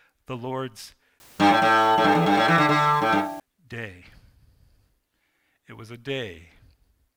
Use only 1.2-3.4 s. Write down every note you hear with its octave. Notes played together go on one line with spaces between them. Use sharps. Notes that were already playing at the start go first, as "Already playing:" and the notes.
G2
A2
A2
A2
G2
E2
G2
A2
E3
D3
D3
A2
G2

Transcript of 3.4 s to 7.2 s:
day. It was a day.